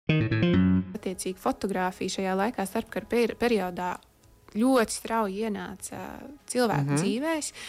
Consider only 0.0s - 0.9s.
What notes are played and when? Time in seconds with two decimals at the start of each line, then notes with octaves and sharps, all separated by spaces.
0.09 D#3
0.20 A2
0.31 A2
0.42 F3
0.53 F#2